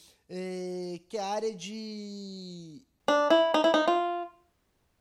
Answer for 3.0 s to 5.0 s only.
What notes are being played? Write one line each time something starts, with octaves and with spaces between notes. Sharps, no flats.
D4
E4
D#4
E4
D#4
F4